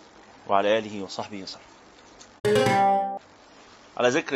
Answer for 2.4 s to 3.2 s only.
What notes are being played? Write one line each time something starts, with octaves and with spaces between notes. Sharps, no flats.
G#3
C4
G3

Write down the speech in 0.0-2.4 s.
وعلى آله وصحبه وسلم.